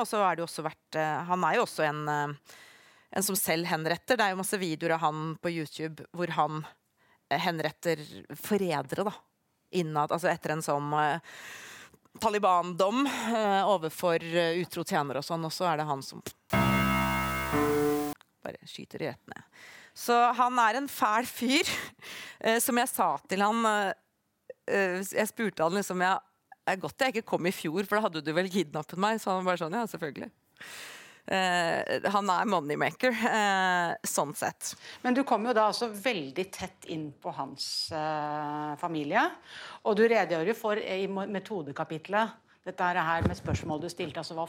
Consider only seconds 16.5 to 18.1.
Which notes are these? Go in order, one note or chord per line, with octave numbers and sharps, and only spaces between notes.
C2
D3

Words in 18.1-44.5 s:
bare skyter rett ned. Så han er en fæl fyr. Uh, som jeg sa til han Jeg spurte han liksom jeg, er godt jeg ikke kom i fjor, for da hadde du vel kidnappet meg? Så han bare sånn, ja, selvfølgelig. Uh, han er moneymaker, uh, sånn sett. Men du kom jo da altså veldig tett inn på hans uh, familie. Og du redegjør jo for i metodekapitlet dette her med spørsmål du stilte, altså hva